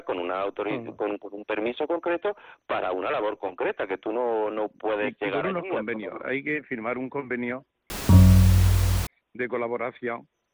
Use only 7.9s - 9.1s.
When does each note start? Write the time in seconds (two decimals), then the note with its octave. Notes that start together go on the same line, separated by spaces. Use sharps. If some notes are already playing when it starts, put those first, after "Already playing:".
8.09 G#1 F#2